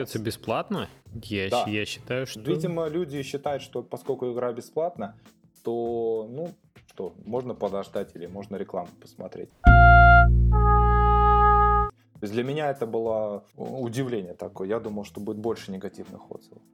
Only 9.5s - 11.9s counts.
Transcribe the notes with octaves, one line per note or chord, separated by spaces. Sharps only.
A#1 F5
G#4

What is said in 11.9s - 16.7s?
То есть для меня это было удивление такое. Я думал, что будет больше негативных отзывов.